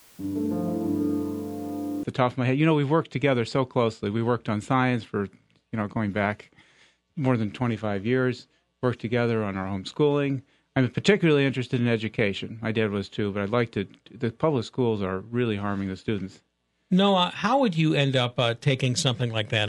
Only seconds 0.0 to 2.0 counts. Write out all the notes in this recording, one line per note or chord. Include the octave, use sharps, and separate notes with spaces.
G2
A3
F3
E4
G2
A3